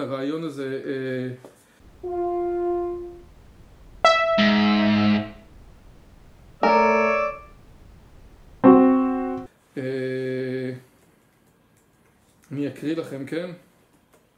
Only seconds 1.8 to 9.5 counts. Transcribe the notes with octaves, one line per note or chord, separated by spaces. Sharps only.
F4
E5
G#2
A3 A#4 C#5 D5 E6
C4 F#4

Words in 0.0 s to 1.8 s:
הרעיון הזה, אה,